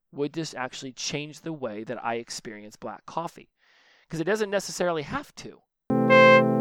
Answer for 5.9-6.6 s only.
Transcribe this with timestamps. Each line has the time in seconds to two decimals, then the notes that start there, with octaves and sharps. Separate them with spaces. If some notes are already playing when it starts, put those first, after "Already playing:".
Already playing: C3 E3 A3 C4
6.09 C5